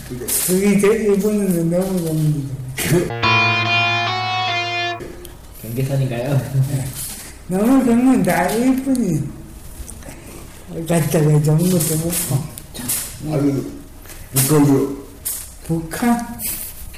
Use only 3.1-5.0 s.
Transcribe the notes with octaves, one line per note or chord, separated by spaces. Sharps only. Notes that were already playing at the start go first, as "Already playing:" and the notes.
Already playing: A#2
A2 F4
F4
F#4
F4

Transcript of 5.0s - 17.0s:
경계선인가요? 너무 좋으면 다 일본이. 갔다가 좋은 것도 먹고. 아니, 북한도, 북한?